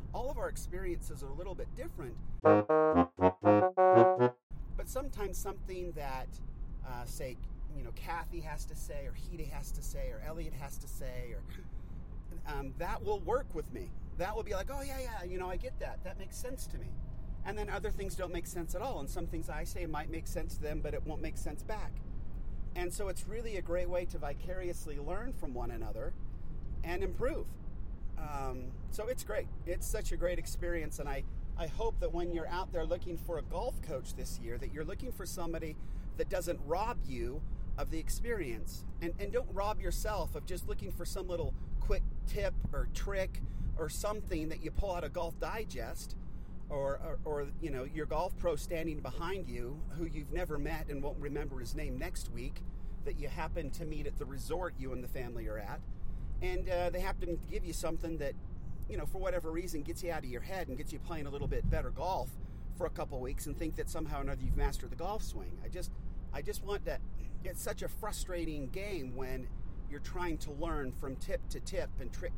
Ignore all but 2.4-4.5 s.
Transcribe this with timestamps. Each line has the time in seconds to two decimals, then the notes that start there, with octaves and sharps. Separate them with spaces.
2.45 G#2 D#3
2.69 D#3
2.94 F2
3.20 F#2
3.44 G#2 F3
3.61 F#3
3.77 F#3
3.94 A#2
4.18 B2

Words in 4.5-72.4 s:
but sometimes something that, uh, say, you know, Kathy has to say, or Hide has to say, or Elliot has to say, or um, that will work with me. That will be like, oh, yeah, yeah, you know, I get that. That makes sense to me. And then other things don't make sense at all. And some things I say might make sense to them, but it won't make sense back. And so it's really a great way to vicariously learn from one another and improve. Um, so it's great. It's such a great experience, and I, I hope that when you're out there looking for a golf coach this year, that you're looking for somebody that doesn't rob you of the experience, and and don't rob yourself of just looking for some little quick tip or trick or something that you pull out of Golf Digest. Or, or, or, you know your golf pro standing behind you who you've never met and won't remember his name next week that you happen to meet at the resort you and the family are at and uh, they happen to give you something that, you know, for whatever reason, gets you out of your head and gets you playing a little bit better golf for a couple weeks, and think that somehow or another you've mastered the golf swing. I just, I just want that. It's such a frustrating game when you're trying to learn from tip to tip and trick